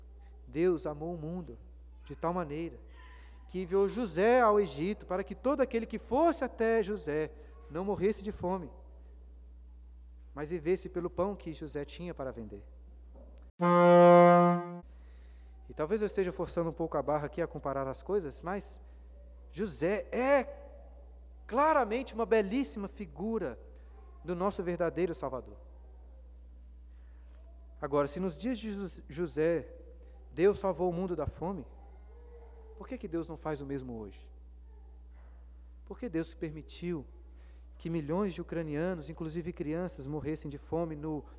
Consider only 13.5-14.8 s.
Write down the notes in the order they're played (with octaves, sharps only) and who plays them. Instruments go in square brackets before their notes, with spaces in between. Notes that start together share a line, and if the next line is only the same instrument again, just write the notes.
[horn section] F3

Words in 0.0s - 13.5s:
Deus amou o mundo de tal maneira que enviou José ao Egito para que todo aquele que fosse até José não morresse de fome, mas vivesse pelo pão que José tinha para vender.